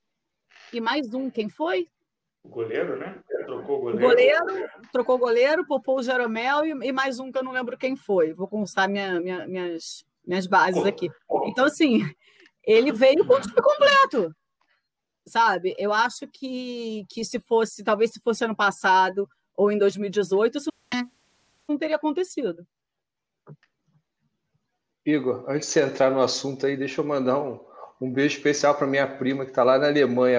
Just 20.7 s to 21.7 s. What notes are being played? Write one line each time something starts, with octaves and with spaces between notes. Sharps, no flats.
B3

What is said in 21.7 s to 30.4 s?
não teria acontecido. Igor, antes de você entrar no assunto aí, deixa eu mandar um, um beijo especial para minha prima que está lá na Alemanha.